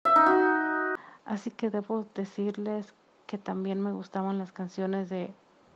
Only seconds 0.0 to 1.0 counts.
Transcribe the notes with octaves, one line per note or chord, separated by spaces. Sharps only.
E5
D#4
F#4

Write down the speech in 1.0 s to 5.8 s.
Así que debo decirles que también me gustaban las canciones de